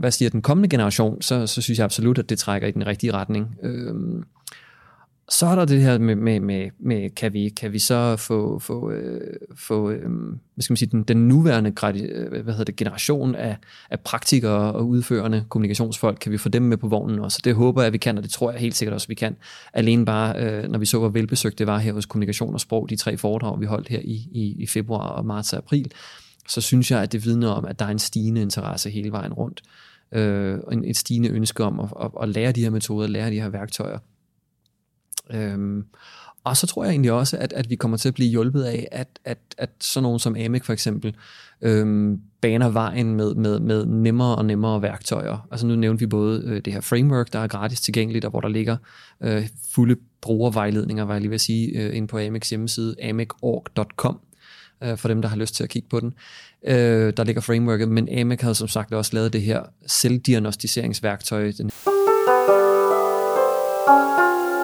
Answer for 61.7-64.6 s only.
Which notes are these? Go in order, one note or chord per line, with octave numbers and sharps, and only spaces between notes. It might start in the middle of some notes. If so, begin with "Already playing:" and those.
G4
A4
B3
G3
E5
C5
C#4
F4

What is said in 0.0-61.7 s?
hvad siger den kommende generation, så, så synes jeg absolut, at det trækker i den rigtige retning. Øhm, så er der det her med, med, med, med kan, vi, kan vi så få, få, øh, få øh, hvad skal man sige, den, den nuværende øh, hvad hedder det, generation af, af praktikere og udførende kommunikationsfolk, kan vi få dem med på vognen også? Det håber jeg, at vi kan, og det tror jeg helt sikkert også, at vi kan. Alene bare, øh, når vi så, hvor velbesøgt det var her hos Kommunikation og Sprog, de tre foredrag, vi holdt her i, i, i februar og marts og april, så synes jeg, at det vidner om, at der er en stigende interesse hele vejen rundt. Øh, en, et stigende ønske om at, at, at lære de her metoder, lære de her værktøjer. Øhm, og så tror jeg egentlig også, at, at vi kommer til at blive hjulpet af, at, at, at sådan nogen som AMIC for eksempel, øhm, baner vejen med, med, med nemmere og nemmere værktøjer. Altså nu nævnte vi både øh, det her framework, der er gratis tilgængeligt, og hvor der ligger øh, fulde brugervejledninger, var jeg lige ved at sige, øh, inde på AMICs hjemmeside, amicorg.com, øh, for dem, der har lyst til at kigge på den. Øh, der ligger frameworket, men AMIC havde som sagt også lavet det her selvdiagnostiseringsværktøj, den